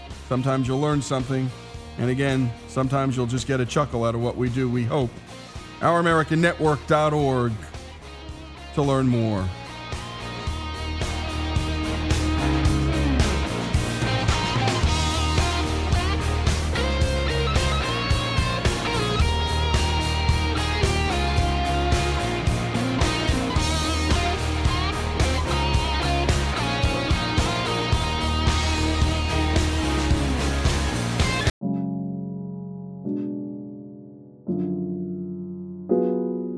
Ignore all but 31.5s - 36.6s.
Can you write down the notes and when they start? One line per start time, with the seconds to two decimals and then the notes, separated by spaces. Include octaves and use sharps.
31.61 F#2 C#3 G#3
33.04 B2 G#3 D4
34.47 F#2 D3 F3
35.89 F#3 B3 F4 G#4 B4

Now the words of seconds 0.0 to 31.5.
Sometimes you'll learn something. And again, sometimes you'll just get a chuckle out of what we do, we hope. OurAmericanNetwork.org to learn more.